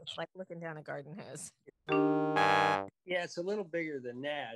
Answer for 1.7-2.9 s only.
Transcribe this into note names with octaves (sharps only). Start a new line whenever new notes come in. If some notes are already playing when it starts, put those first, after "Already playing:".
D#3 D4 G4
G2 G#5